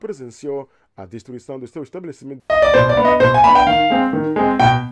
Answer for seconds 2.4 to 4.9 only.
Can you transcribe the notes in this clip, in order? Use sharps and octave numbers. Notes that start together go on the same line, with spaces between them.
D#5
D5
B2 C5
D5
B3 D4
D#5
B2 C5
G#5
B3 D4 B5
G5
D#3 F5
G#3 C4
D#3
G#3 C4
B2 G5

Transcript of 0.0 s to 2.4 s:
presenciou a destruição do seu estabelecimento